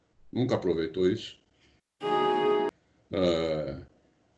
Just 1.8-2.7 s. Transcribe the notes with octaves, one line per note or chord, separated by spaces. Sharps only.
B2 F#3 A3 D#4 F#4 G#4